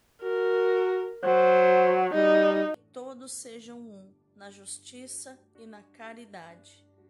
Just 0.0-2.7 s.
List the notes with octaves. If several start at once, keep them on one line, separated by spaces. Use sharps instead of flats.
F#4 A#4
F#3 C5
G3 D#4